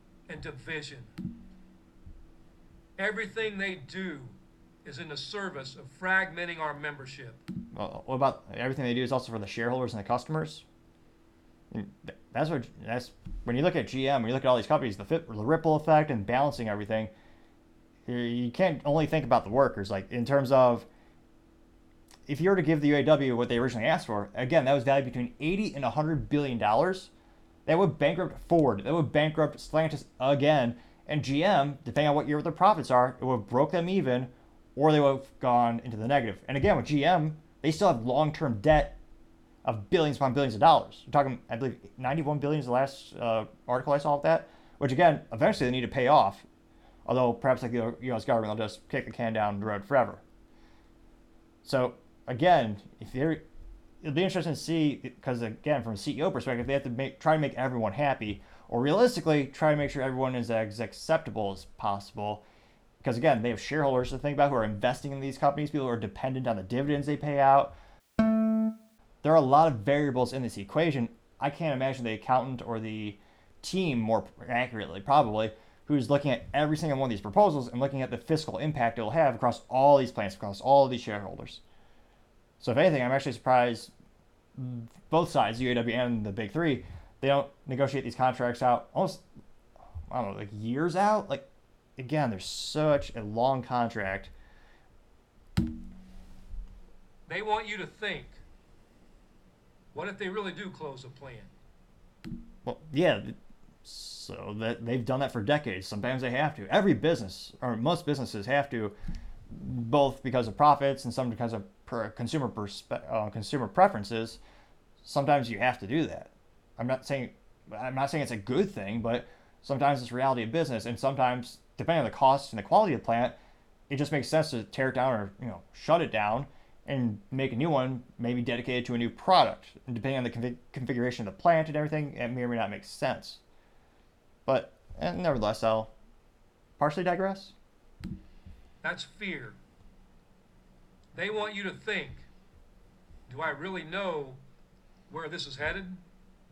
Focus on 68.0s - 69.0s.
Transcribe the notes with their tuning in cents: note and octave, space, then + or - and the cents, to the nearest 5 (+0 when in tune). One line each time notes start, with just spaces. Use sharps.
A3 +5